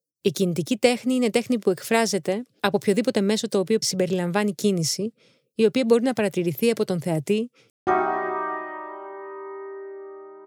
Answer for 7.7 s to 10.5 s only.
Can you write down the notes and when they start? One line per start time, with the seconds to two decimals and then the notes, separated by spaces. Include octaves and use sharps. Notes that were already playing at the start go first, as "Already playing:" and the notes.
7.87 G3 D#4 F#4 E5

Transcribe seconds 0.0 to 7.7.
Η κινητική τέχνη είναι τέχνη που εκφράζεται από οποιοδήποτε μέσο το οποίο συμπεριλαμβάνει κίνηση, η οποία μπορεί να παρατηρηθεί από τον θεατή